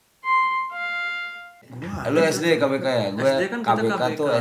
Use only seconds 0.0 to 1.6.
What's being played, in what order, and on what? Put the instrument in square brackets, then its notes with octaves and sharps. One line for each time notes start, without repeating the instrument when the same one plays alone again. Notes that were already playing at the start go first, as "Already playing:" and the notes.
[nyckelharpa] C6
F5